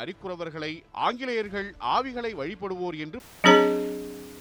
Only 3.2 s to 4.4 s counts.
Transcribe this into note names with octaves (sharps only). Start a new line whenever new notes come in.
F#3 C4 D4 G#4 C#5 A#5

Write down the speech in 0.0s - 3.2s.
நரிக்குறவர்களை ஆங்கிலேயர்கள் ஆவிகளை வழிபடுவோர் என்று